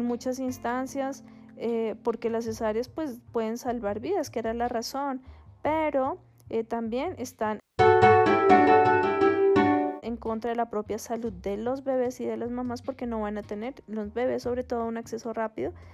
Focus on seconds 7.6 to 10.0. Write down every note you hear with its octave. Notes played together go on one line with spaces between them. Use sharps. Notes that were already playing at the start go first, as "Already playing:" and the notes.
F#4 A4
F#4 A4
E4 G4
D4 F#4
F#4 A4
F#4 A4
E4 G4
E4 G4
D4 F#4